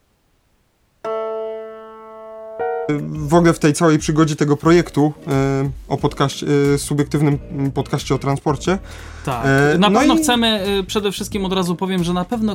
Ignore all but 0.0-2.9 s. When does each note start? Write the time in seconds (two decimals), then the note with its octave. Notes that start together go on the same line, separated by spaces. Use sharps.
1.04 A3
2.60 A#4 F#5